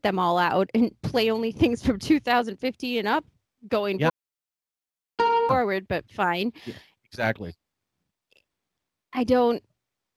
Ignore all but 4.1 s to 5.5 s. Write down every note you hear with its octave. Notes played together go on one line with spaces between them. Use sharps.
A#4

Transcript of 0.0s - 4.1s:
them all out and play only things from 2015 and up going Yeah.